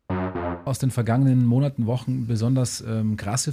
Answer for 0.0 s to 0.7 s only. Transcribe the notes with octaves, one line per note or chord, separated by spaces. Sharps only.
F#2
F2